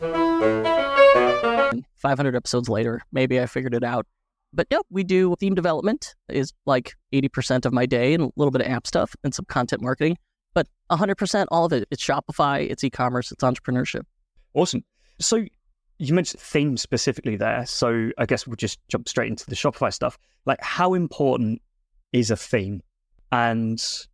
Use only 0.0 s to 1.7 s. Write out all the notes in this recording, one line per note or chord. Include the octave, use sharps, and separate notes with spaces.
E3
E4
A2
E4
C#4
C#5
B2
D5
A#3
C#4